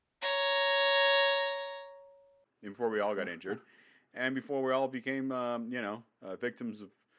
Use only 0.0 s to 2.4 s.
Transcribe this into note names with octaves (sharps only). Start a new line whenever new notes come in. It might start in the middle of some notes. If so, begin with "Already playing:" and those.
C#5 A#5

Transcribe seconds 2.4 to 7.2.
and before we all got injured, and before we all became, um, you know, uh, victims of